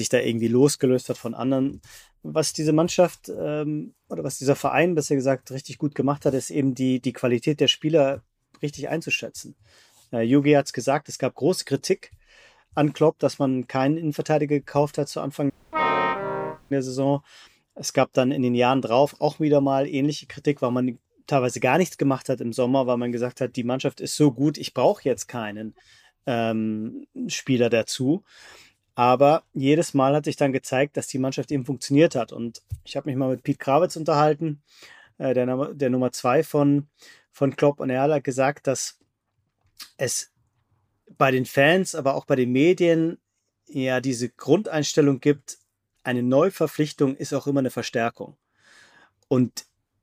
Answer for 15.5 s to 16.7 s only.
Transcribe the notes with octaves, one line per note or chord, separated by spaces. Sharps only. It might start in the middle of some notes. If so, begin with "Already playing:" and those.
F#2 D3 F#3 A3 C4 D#4
C3 D#3 G3